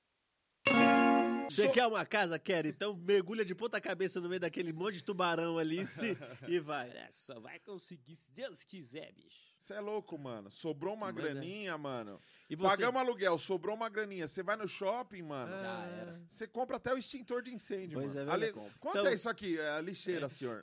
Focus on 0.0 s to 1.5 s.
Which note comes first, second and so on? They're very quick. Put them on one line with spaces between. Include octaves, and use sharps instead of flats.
C#5 C4 A#3 C#4 F4